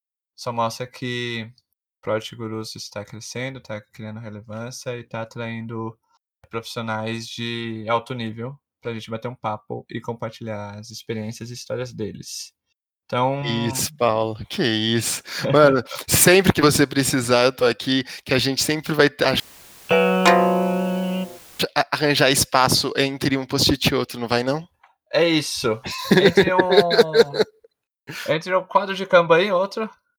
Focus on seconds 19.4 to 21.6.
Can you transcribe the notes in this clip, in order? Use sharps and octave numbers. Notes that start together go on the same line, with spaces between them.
F#3 B4 E5 G#5
B2 F3